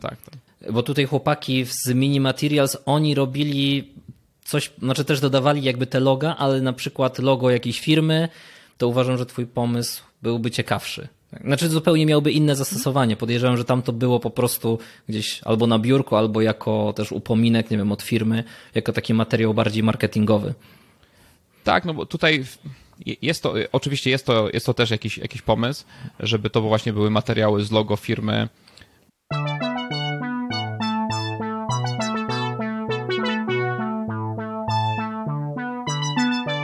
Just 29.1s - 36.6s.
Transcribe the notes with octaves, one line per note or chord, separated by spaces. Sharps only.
D3 E5
D5
B3 E5
F#5
D3 F#5
B3
A2 F#5
A3 A5
A2 A5
A3
B2 B5
F#5
A3 E5
A4
B2 A4
A3
B2 A4
F#4
A3
B4
A4
B2 F#4
A3
A2
A3
A2 A5
A3
D3
B3
D3 B5
B5
B3 A5
A5
D3 D5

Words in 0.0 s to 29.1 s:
tak, tak. Bo tutaj chłopaki z Mini Materials, oni robili coś, znaczy też dodawali jakby te loga, ale na przykład logo jakiejś firmy, to uważam, że twój pomysł byłby ciekawszy. Znaczy zupełnie miałby inne zastosowanie. Podejrzewam, że tam to było po prostu gdzieś albo na biurku, albo jako też upominek, nie wiem, od firmy, jako taki materiał bardziej marketingowy. Tak, no bo tutaj jest to, oczywiście jest to, jest to też jakiś, jakiś pomysł, żeby to właśnie były materiały z logo firmy.